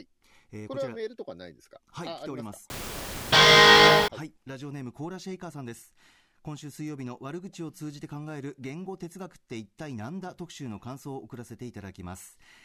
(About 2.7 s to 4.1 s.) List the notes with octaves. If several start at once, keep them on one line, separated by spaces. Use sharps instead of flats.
D#3 G#3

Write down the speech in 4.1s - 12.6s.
あはい、ラジオネームコーラシェイカーさんです。今週水曜日の悪口を通じて考える言語哲学って一体なんだ？特集の感想を送らせていただきます。